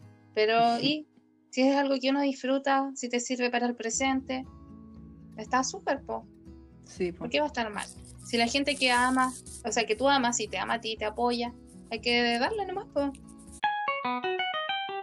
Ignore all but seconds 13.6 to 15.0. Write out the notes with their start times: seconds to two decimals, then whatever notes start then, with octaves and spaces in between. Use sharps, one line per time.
13.64 G#5
13.88 C#5
14.05 B3
14.24 F#4
14.39 F#5
14.54 D#5
14.69 G5
14.89 G4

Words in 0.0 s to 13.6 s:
pero, y si es algo que uno disfruta, si te sirve para el presente, está súper, po. Sí, ¿Por qué va a estar mal? Si la gente que ama, o sea, que tú amas y te ama a ti, te apoya, hay que darle nomás, po.